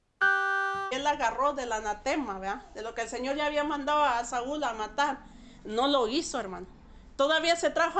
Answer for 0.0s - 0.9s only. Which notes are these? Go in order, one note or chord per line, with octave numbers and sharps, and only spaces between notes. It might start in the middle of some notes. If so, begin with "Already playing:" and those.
G4 F#6 G6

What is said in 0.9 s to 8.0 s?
él agarró del anatema, ¿verdad? De lo que el Señor ya había mandado a Saúl a matar. No lo hizo, hermano. Todavía se trajo